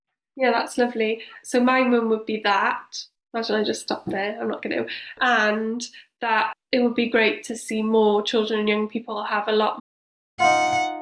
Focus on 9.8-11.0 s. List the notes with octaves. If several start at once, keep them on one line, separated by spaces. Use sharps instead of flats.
D#4 F4 F#5